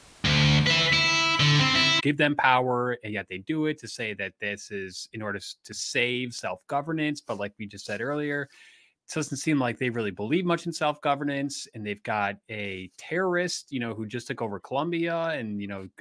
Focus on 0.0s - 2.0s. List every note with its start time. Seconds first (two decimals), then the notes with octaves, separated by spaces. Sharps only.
0.25 D2
0.67 B4 E5
0.93 E4
1.40 D3
1.60 C4
1.75 E4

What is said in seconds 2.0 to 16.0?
give them power. And yet they do it to say that this is in order to save self governance. But like we just said earlier, it doesn't seem like they really believe much in self governance. And they've got a terrorist, you know, who just took over Colombia, and you know,